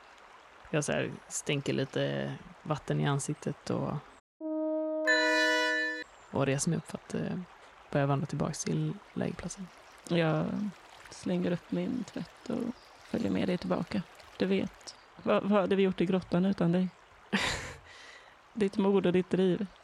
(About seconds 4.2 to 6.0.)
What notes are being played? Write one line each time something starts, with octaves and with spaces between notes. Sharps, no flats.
D#4
B4 A6